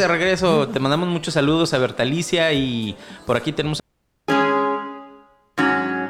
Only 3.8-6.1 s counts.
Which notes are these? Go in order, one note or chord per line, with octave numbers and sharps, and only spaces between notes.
G#3 C#4 G#4
G#2 F#3 C#4